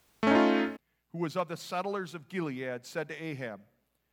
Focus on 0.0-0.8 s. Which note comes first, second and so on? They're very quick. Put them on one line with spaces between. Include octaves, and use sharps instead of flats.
A3 C#4 D#4 F4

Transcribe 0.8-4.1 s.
who was of the settlers of Gilead, said to Ahab,